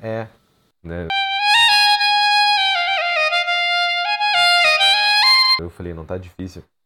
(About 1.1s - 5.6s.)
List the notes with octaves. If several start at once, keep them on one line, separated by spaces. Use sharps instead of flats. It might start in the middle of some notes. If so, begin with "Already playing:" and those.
Already playing: G5
G#5
A#5
G#5
G#5
G5
F5
G5
D#5
F5
D#5
F5
F5
G#5
G#5
F5
D#5
G5
G#5
C6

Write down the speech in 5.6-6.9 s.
Eu falei, não tá difícil.